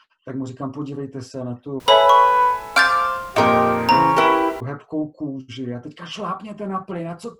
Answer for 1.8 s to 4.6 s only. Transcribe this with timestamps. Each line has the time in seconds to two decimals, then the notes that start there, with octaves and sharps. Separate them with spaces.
1.88 A4 B4 C#5 E5 G#5 B5
2.09 C#6
2.76 C5 F5 D6 F6 G6 A6
3.36 F2 A#2 D#4 G4 A#4
3.89 C#3 E3 C4 C#4 A#5
4.17 E4 G4 A#4 B4 E5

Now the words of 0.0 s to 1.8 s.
tak mu říkám, podívejte se na tu